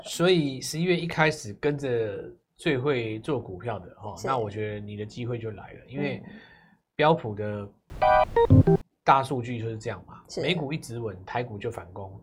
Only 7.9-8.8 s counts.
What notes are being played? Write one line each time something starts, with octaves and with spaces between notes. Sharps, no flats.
D#5 F#5 G5 B5 D6
A#4 A#5
F#2 A2 D3 C4
E3 G4